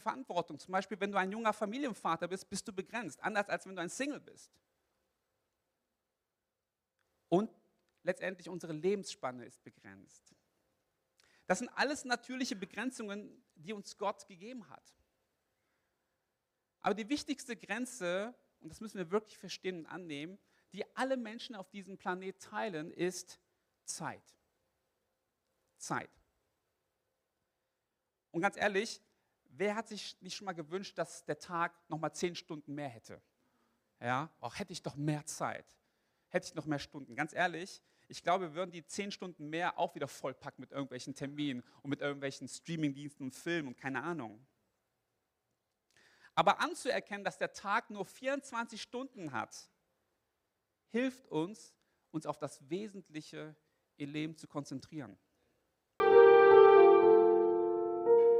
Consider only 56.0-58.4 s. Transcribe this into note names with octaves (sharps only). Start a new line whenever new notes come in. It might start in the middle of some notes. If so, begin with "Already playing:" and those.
Already playing: F4 G4 A4 A#4
A#4
A4
F4
A4
A#4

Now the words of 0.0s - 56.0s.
Verantwortung. Zum Beispiel, wenn du ein junger Familienvater bist, bist du begrenzt, anders als wenn du ein Single bist. Und letztendlich unsere Lebensspanne ist begrenzt. Das sind alles natürliche Begrenzungen, die uns Gott gegeben hat. Aber die wichtigste Grenze, und das müssen wir wirklich verstehen und annehmen, die alle Menschen auf diesem Planet teilen, ist Zeit. Zeit. Und ganz ehrlich, wer hat sich nicht schon mal gewünscht, dass der Tag noch mal zehn Stunden mehr hätte? Ja, auch hätte ich doch mehr Zeit hätte ich noch mehr Stunden. Ganz ehrlich, ich glaube, wir würden die zehn Stunden mehr auch wieder vollpacken mit irgendwelchen Terminen und mit irgendwelchen Streamingdiensten und Filmen und keine Ahnung. Aber anzuerkennen, dass der Tag nur 24 Stunden hat, hilft uns, uns auf das Wesentliche im Leben zu konzentrieren.